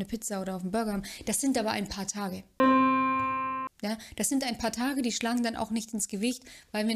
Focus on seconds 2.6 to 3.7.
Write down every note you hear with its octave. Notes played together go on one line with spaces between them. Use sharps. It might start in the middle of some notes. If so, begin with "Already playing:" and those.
Already playing: C4